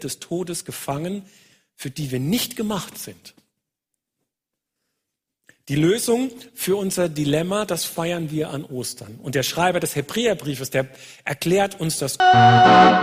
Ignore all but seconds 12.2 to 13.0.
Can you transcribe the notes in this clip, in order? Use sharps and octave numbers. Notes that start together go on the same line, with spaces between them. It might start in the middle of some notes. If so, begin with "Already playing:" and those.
Already playing: F#4 F#5
A#2
F#3 A3 C4 D#4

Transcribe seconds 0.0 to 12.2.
des Todes gefangen, für die wir nicht gemacht sind. Die Lösung für unser Dilemma, das feiern wir an Ostern. Und der Schreiber des Hebräerbriefes, der erklärt uns das